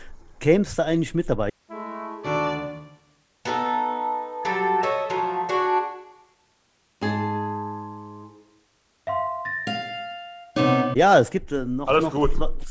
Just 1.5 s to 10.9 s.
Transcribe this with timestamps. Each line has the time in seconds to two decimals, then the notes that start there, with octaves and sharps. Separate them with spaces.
1.70 G#3 A3 E4
2.24 D2 D#3 D4 F#4 A4 D5
3.45 B3 D#4 G4 A4
4.45 F#3 G3 A4
4.83 A4 C#5 D#5 E5
5.10 F3 F#3 A3
5.49 D4 F#4 G#4
7.01 G#2 G#4 A5
9.07 E5 F5 C6
9.45 A6 A#6
9.67 F5
10.56 C3 B3 D#4 C#5 D6